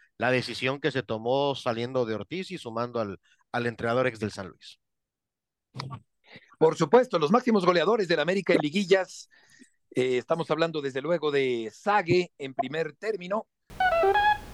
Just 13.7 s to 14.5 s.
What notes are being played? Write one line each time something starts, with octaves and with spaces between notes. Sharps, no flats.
F#5
E5
G4
G#5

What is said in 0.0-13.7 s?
la decisión que se tomó saliendo de Ortiz y sumando al, al entrenador ex del San Luis. Por supuesto, los máximos goleadores del América en liguillas. Eh, estamos hablando desde luego de Sague en primer término,